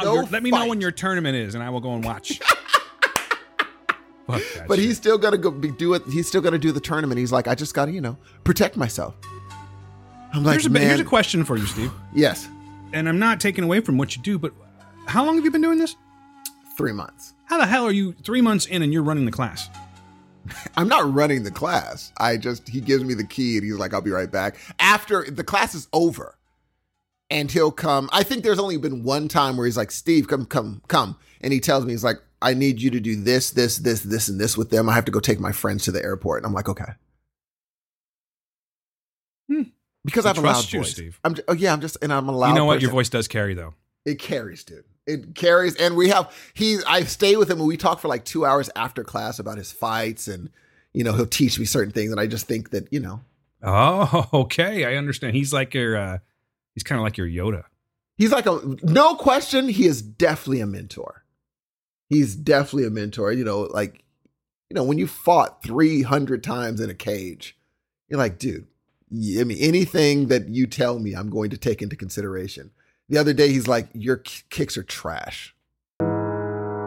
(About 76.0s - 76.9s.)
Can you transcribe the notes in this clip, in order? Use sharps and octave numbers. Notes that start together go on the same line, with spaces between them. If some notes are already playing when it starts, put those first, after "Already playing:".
Already playing: G#2 E3